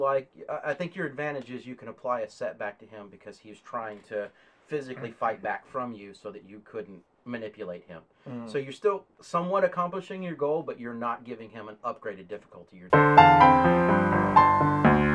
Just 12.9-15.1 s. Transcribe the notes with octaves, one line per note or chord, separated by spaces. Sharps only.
D3 A4 C5
E2 F5 A5
C4 G5 B5
F3
G2
G1
G1 A5 C6
D3
D2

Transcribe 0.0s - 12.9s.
like? I think your advantage is you can apply a setback to him because he's trying to physically fight back from you, so that you couldn't manipulate him. Mm. So you're still somewhat accomplishing your goal, but you're not giving him an upgraded difficulty. You're